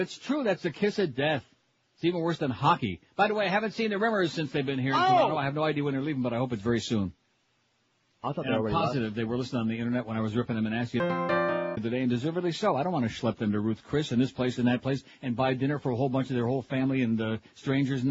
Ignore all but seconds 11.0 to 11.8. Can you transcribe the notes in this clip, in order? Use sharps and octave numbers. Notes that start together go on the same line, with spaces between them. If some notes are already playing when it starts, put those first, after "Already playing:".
Already playing: F3 C5
C4
F3 D5
D#4